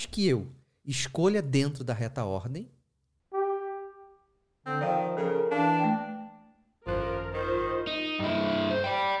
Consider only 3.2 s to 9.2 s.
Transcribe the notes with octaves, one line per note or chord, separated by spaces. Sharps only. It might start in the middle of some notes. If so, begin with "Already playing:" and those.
G4
D3 C4
D#3 F3 D5 F5 G5
C#3 A4 A#4
E3 D4 F5
A3 G5
G#1 F#2 F3 A#4 F#6
D#3 F4 C5
D#4
G2 E4
C5
D5 G5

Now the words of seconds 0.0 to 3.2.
que eu escolha dentro da reta ordem,